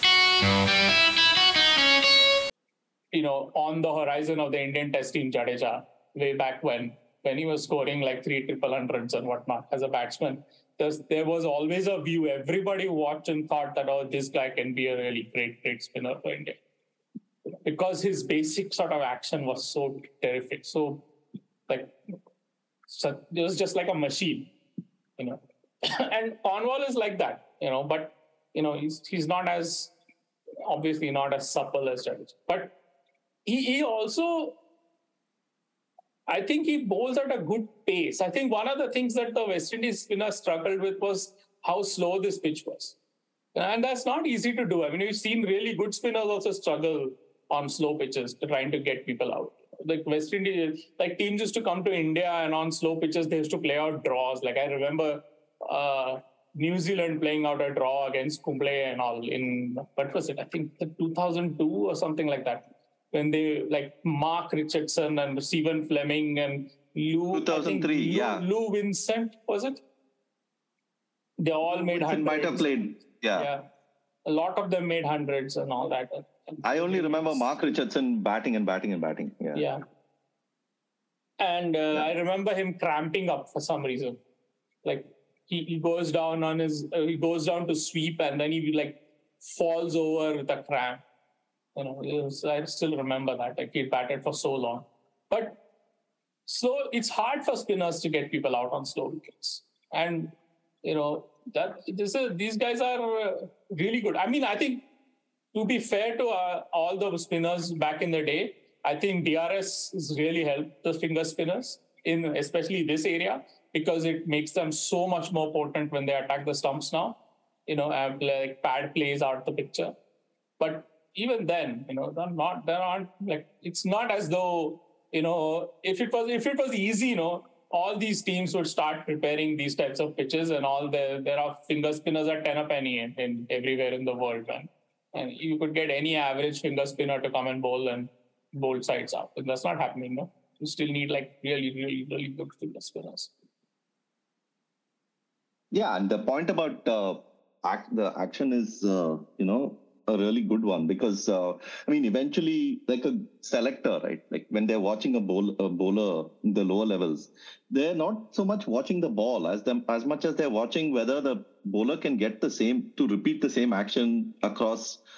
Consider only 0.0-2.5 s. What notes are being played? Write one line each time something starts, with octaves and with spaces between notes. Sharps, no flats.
F#4
G2
G3
E4
E4
F#4
D#4
C#4
C#5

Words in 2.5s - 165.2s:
you know on the horizon of the Indian Test team, Jadeja way back when when he was scoring like three triple hundreds and whatnot as a batsman. There's, there was always a view. Everybody watched and thought that oh, this guy can be a really great, great spinner for India because his basic sort of action was so terrific. So, like, so it was just like a machine, you know. and Cornwall is like that, you know, but you know he's he's not as obviously not as supple as Jadeja, but he he also. I think he bowls at a good pace. I think one of the things that the West Indies spinner struggled with was how slow this pitch was. And that's not easy to do. I mean, we've seen really good spinners also struggle on slow pitches trying to get people out. Like West Indies, like teams used to come to India and on slow pitches they used to play out draws. Like I remember uh, New Zealand playing out a draw against Kumble and all in what was it? I think the 2002 or something like that. When they like Mark Richardson and Stephen Fleming and Lou, 2003, Lou, yeah. Lou Vincent was it? They all made He might have played. Yeah. Yeah, a lot of them made hundreds and all that. I only remember Mark Richardson batting and batting and batting. Yeah. Yeah. And uh, I remember him cramping up for some reason. Like he, he goes down on his, uh, he goes down to sweep and then he like falls over with a cramp. You know, was- I still remember that. Like he batted for so long. But slow, it's hard for spinners to get people out on slow wickets. And, you know, that this is, these guys are uh, really good. I mean, I think to be fair to uh, all the spinners back in the day, I think DRS has really helped the finger spinners in especially this area because it makes them so much more potent when they attack the stumps now. You know, like pad plays out the picture. But even then, you know, they're not they're not like it's not as though, you know, if it was if it was easy, you know, all these teams would start preparing these types of pitches and all the there are finger spinners at 10 a penny in, in everywhere in the world, man. And you could get any average finger spinner to come and bowl and bowl sides out. But that's not happening, no. You still need like really, really, really good finger spinners. Yeah, and the point about uh, act, the action is, uh, you know, a really good one because uh, I mean, eventually, like a selector, right? Like when they're watching a, bowl, a bowler the lower levels, they're not so much watching the ball as them as much as they're watching whether the bowler can get the same to repeat the same action across